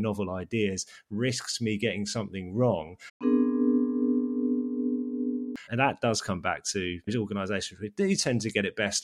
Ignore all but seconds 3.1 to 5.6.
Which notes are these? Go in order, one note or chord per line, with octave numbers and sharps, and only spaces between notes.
B3 C4 D4 G#4 A#4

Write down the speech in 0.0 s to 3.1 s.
novel ideas risks me getting something wrong.